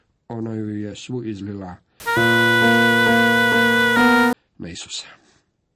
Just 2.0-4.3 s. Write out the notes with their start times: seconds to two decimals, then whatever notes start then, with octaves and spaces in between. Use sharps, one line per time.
2.07 A#4
2.16 A#2 B4
2.62 A#3
3.07 A#3
3.52 A#3
3.97 B3 A#4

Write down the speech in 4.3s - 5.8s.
na Isusa.